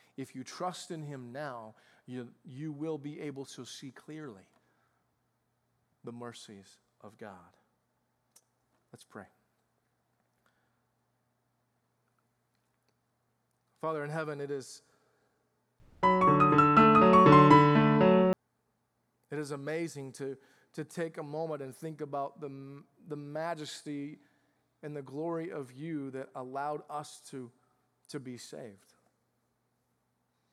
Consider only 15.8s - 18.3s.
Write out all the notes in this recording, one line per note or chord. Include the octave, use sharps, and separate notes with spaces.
F#3 B5
C#6
D3
D#6
D3
E6
A3 E6
D#6
F#3
C#6
D3
C6
D3 B5
A3
F#3